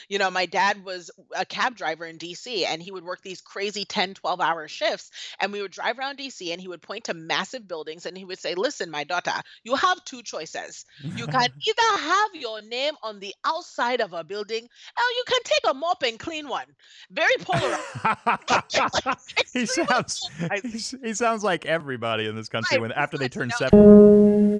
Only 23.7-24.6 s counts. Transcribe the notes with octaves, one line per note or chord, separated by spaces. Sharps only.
G#3